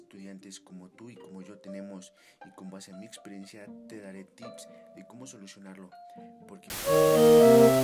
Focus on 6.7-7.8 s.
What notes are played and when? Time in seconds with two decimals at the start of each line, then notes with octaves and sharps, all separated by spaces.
6.86 D#3 C#5
7.13 A#3 D#5
7.40 C3 E5
7.60 E5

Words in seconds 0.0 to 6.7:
estudiantes como tú y como yo tenemos y con base a mi experiencia te daré tips de cómo solucionarlo. Porque